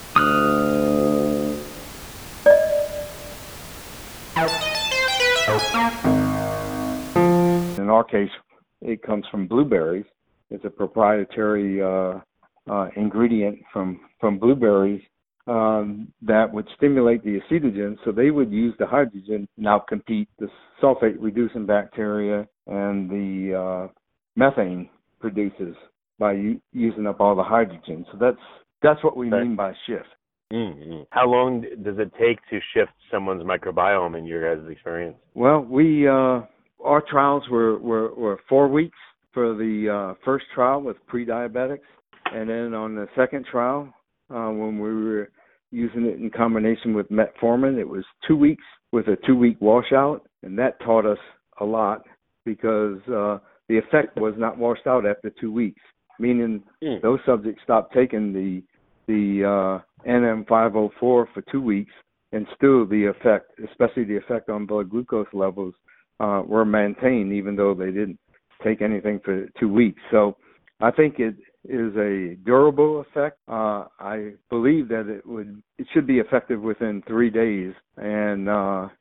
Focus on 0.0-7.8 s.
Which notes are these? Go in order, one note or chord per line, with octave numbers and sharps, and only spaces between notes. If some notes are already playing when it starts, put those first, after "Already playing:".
D2 D#6 F6 F#6
D5 D#5
E3
A5
D#5
A5
C5
G5
B4
E5
A2
G#5
A#3
G#1
F3